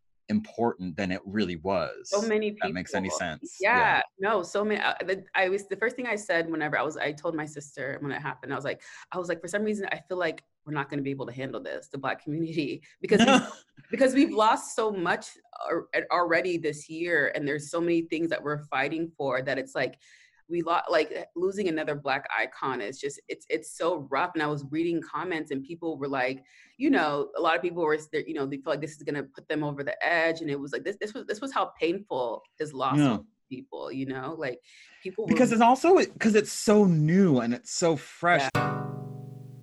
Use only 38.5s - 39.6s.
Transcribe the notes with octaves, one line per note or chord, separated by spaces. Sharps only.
B2 D3 G3 G#3 B3 F#4